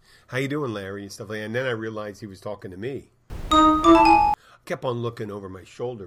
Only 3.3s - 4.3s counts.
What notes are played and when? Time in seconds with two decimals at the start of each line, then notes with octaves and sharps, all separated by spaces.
3.51 D#4 D#6
3.84 E4 D6
3.95 A5
4.05 G#5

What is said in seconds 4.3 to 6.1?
I kept on looking over my shoulder.